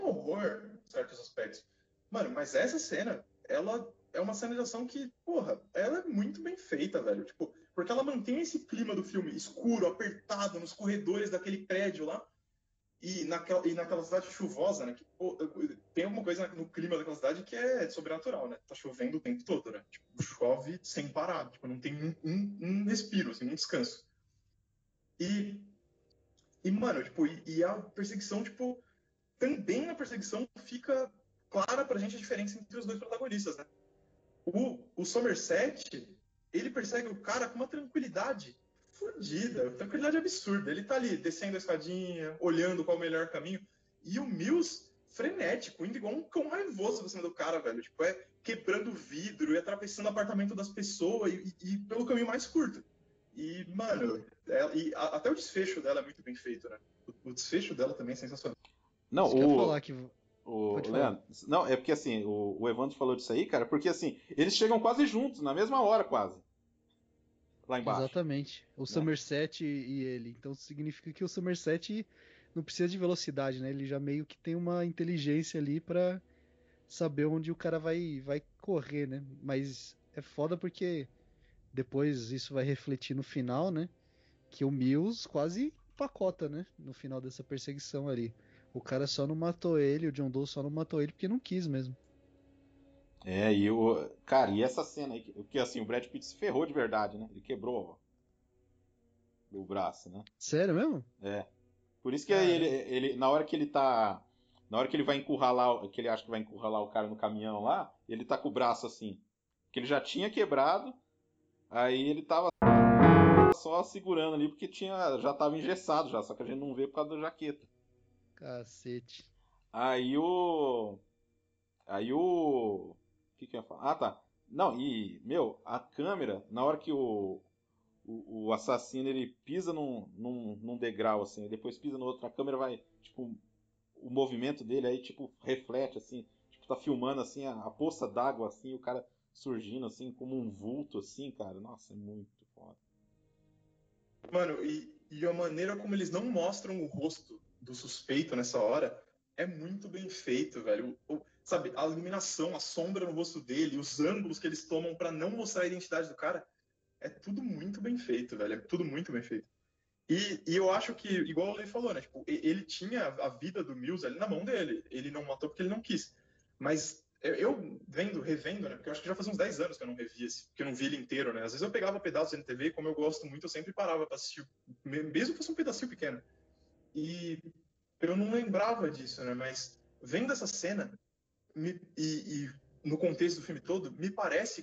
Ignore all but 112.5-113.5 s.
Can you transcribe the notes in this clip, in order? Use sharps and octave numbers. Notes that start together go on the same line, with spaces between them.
C2 A#2
G1 F#2 C#3 E3
F#4 G#4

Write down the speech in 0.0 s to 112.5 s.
horror, em certos aspectos. Mano, mas essa cena, ela é uma cena de ação que, porra, ela é muito bem feita, velho. Tipo, porque ela mantém esse clima do filme escuro, apertado, nos corredores daquele prédio lá. E naquela, e naquela cidade chuvosa, né? Que, pô, tem alguma coisa no clima daquela cidade que é sobrenatural, né? Tá chovendo o tempo todo, né? Tipo, chove sem parar. Tipo, não tem um, um, um respiro, assim, um descanso. E, e mano, tipo, e, e a perseguição, tipo, também na perseguição fica clara pra gente a diferença entre os dois protagonistas, né? O, o Somerset, ele persegue o cara com uma tranquilidade fodida, tranquilidade absurda. Ele tá ali descendo a escadinha, olhando qual é o melhor caminho. E o Mills, frenético, indo igual um cão raivoso pra cima do cara, velho. Tipo, é quebrando vidro e atravessando o apartamento das pessoas e, e- e pelo caminho mais curto. E, mano, ela- e a- até o desfecho dela é muito bem feito, né? O, o desfecho dela também é sensacional. Não, Isso que eu ia o, falar que o. Leandro, não, é porque assim, o, o Evandro falou disso aí, cara, porque assim, eles chegam quase juntos, na mesma hora quase. Lá embaixo. Exatamente. O Somerset e e ele. Então significa que o Somerset não precisa de velocidade, né? Ele já meio que tem uma inteligência ali pra saber onde o cara vai, vai correr, né? Mas é foda porque depois isso vai refletir no final, né? Que o Mills quase pacota, né? No final dessa perseguição ali. O cara só não matou ele, o John Doe só não matou ele porque não quis mesmo. É, e o. Cara, e essa cena aí, que, assim, o Brad Pitt se ferrou de verdade, né? Ele quebrou ó, o braço, né? Sério mesmo? É. Por isso que Cara. ele, ele, na hora que ele tá. Na hora que ele vai encurralar, que ele acha que vai encurralar o cara no caminhão lá, ele tá com o braço assim. Que ele já tinha quebrado, aí ele tava